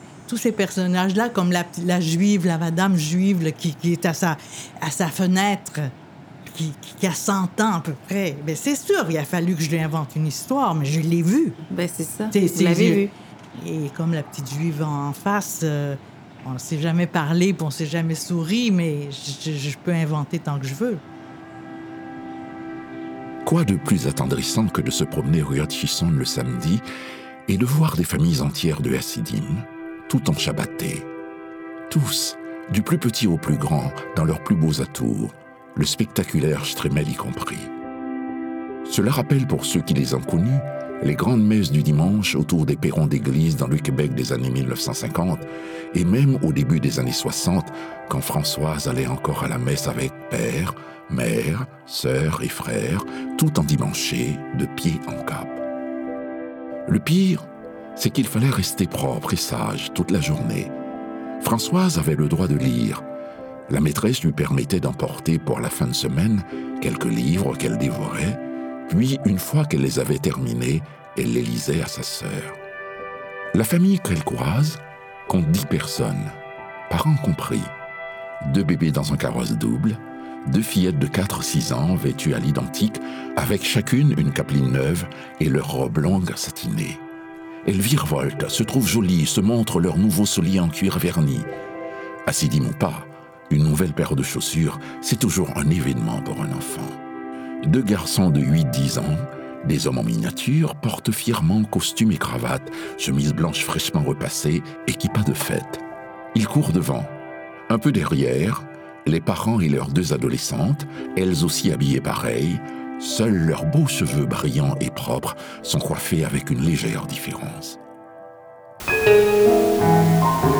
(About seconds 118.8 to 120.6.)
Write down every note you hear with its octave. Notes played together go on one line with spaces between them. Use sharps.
A4 G#6 D#7
G#3
A#3 E4 E5
G#2 E3 E4
A#5 C6
D#2 C#3